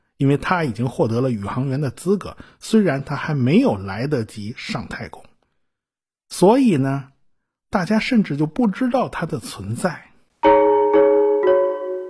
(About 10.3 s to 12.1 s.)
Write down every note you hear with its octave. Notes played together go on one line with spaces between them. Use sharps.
D#4 G#4 C#5 A#5
D#4 G#4 C#5
F#4 C#5